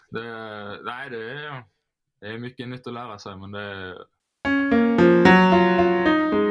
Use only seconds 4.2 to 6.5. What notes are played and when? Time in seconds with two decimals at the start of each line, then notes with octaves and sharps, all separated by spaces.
4.45 C#4
4.71 A#3
4.98 F3
5.25 F#3
5.52 F4
5.78 F4
6.06 D#4
6.32 G#3